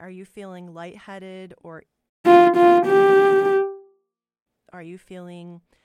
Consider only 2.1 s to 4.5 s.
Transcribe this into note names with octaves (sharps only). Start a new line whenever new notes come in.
F4
F4
G4